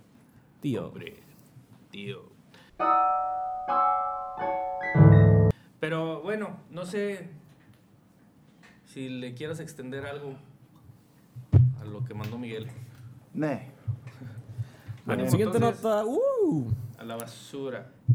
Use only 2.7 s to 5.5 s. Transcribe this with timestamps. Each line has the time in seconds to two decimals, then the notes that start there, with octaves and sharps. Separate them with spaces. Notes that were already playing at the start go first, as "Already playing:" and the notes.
2.79 D5 D#5 F#5 A#5 D#6 E6
3.68 C#5 F#5 G#5 C6 D6 E6
4.37 C#5 F#5 A5
4.81 G#6 B6 C7
4.94 D2 G#2 D3 E3
5.12 A#6 E7